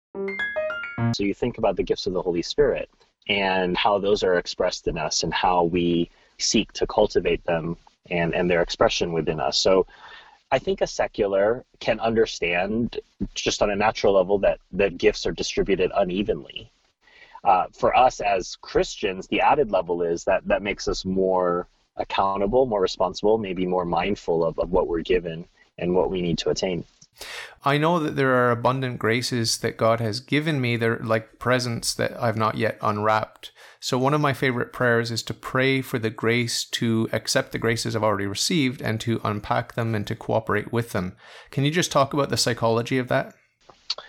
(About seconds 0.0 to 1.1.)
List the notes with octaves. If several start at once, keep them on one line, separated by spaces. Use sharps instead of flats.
G3
C7
G#6
D#5
F6
C#7
A#2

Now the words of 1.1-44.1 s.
So you think about the gifts of the Holy Spirit and how those are expressed in us and how we seek to cultivate them and, and their expression within us. So I think a secular can understand just on a natural level that, that gifts are distributed unevenly. Uh, for us as Christians, the added level is that that makes us more accountable, more responsible, maybe more mindful of, of what we're given and what we need to attain. I know that there are abundant graces that God has given me. They're like presents that I've not yet unwrapped. So, one of my favorite prayers is to pray for the grace to accept the graces I've already received and to unpack them and to cooperate with them. Can you just talk about the psychology of that?